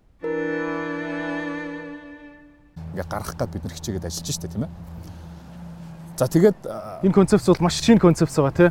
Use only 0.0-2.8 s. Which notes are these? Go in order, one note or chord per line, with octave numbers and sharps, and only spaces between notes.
E3 D4 A#4